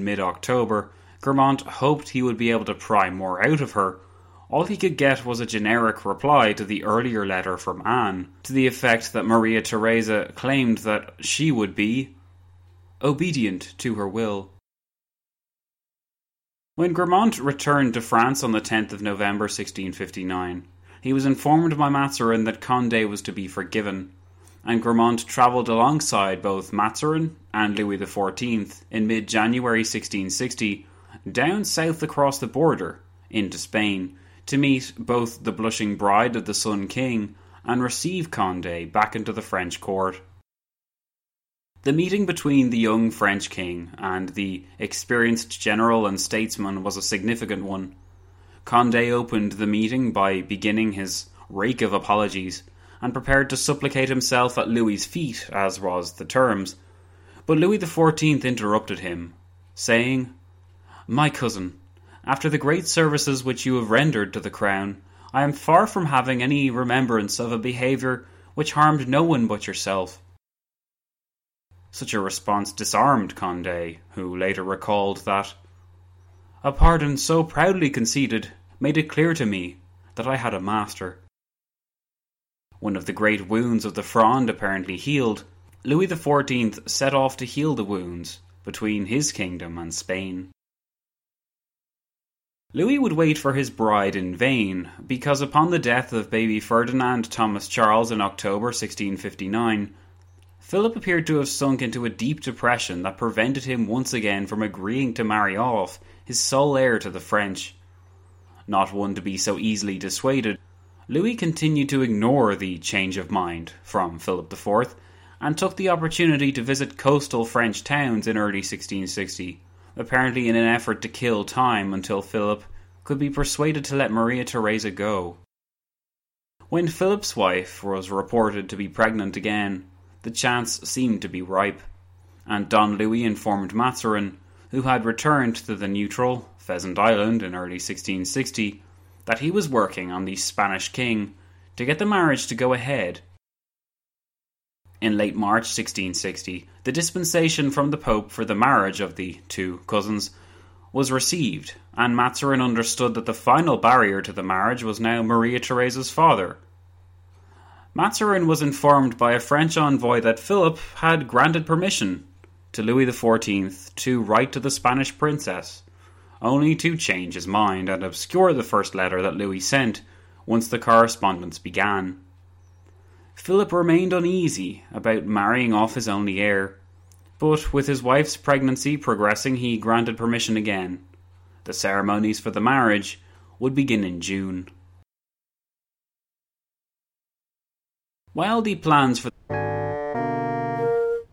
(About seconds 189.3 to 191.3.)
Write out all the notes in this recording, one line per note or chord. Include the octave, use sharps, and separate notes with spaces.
G#1 D3 F#4 G#5
B2 D3 A#3
A#4